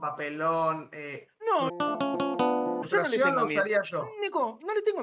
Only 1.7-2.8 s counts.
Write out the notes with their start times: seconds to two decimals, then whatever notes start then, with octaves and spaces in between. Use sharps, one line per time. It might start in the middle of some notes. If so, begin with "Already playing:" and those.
Already playing: F3
1.80 D4
1.87 A3
2.01 C#4
2.13 F3
2.20 C#4
2.39 B3 D4
2.66 F3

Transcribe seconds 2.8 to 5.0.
yo no le tengo miedo. yo. Nico, no le tengo